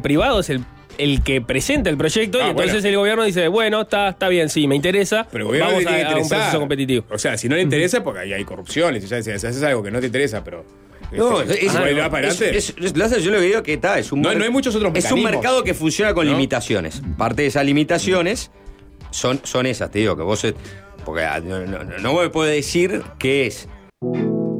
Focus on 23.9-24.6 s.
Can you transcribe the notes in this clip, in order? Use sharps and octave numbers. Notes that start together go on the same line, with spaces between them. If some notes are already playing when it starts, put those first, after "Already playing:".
B2 E3
A3
B2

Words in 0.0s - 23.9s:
privado es el, el que presenta el proyecto Ah, y entonces bueno. el gobierno dice, bueno, está, está bien, sí, me interesa, Pero el vamos a, a un proceso competitivo. O sea, si no le interesa, porque ahí hay corrupción. Si haces algo que no te interesa, pero. No, este, es, ah, es- va para es- adelante. es- es- Lázaro, yo lo que digo que está, es un No, no hay muchos otros Es un mercado que funciona con ¿No? limitaciones. Parte de esas limitaciones son, son esas, te digo, que vos. eh, Porque ah, no, me puede decir que es